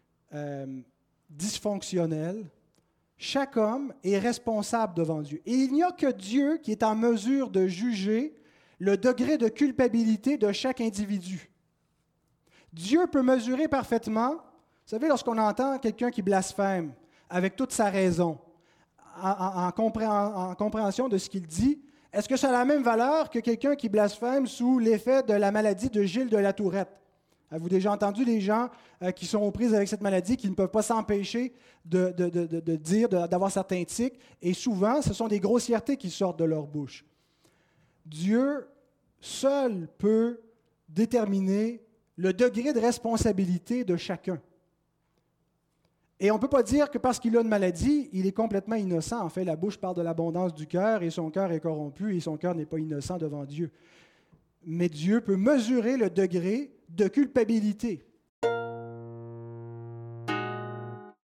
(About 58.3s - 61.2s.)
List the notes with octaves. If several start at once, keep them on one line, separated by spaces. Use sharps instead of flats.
A#2 A#4 F5
G#3 D#4 F#4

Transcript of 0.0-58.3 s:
euh, dysfonctionnel, chaque homme est responsable devant Dieu. Et il n'y a que Dieu qui est en mesure de juger le degré de culpabilité de chaque individu. Dieu peut mesurer parfaitement, vous savez, lorsqu'on entend quelqu'un qui blasphème avec toute sa raison, en, compréhension de ce qu'il dit, est-ce que ça a la même valeur que quelqu'un qui blasphème sous l'effet de la maladie de Gilles de la Tourette? Avez-vous déjà entendu des gens euh, qui sont aux prises avec cette maladie, qui ne peuvent pas s'empêcher de, de, dire, d'avoir certains tics, et souvent, ce sont des grossièretés qui sortent de leur bouche. Dieu seul peut déterminer le degré de responsabilité de chacun. Et on ne peut pas dire que parce qu'il a une maladie, il est complètement innocent. En fait, la bouche parle de l'abondance du cœur et son cœur est corrompu et son cœur n'est pas innocent devant Dieu. Mais Dieu peut mesurer le degré de culpabilité.